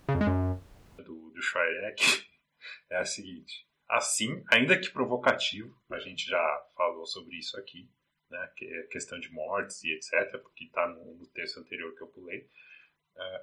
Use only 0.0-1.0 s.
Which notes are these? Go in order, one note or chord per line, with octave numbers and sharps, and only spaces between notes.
C#3
F2
G#3
F#2